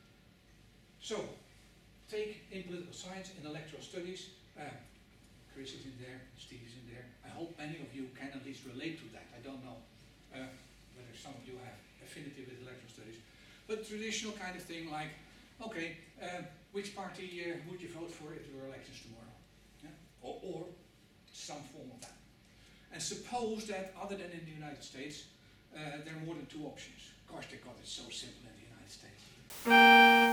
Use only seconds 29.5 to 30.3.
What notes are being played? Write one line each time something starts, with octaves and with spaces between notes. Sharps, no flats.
A#3 G5